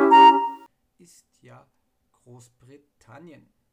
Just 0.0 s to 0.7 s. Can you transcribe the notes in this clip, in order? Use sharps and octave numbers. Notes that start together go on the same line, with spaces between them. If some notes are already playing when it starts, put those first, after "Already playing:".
Already playing: C#4 E4 G4
A#5